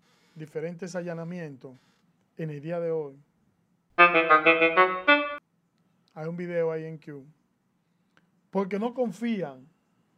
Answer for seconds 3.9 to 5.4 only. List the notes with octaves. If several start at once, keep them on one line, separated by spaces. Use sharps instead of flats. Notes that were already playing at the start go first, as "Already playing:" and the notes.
F3
E3
D#3
E3
E3
F#3
D4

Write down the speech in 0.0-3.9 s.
diferentes allanamientos en el día de hoy